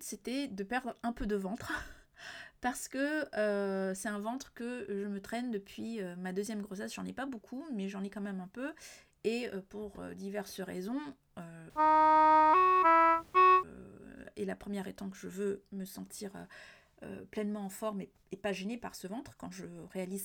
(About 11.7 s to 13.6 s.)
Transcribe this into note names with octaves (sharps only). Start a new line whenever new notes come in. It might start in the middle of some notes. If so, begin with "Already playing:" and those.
D#4
F#4
E4
F#4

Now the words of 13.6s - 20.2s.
et la première étant que je veux me sentir pleinement en forme et, pas gênée par ce ventre quand je réalise